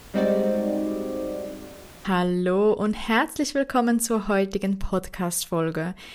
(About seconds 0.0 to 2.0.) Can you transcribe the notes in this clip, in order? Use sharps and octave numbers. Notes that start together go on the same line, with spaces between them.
G3 G#3 C4 D#4 F#4 D5